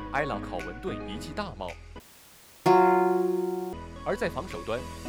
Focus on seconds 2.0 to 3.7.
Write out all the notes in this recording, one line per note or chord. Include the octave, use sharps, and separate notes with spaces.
F#3 F4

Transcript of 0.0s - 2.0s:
挨了考文顿一记大帽。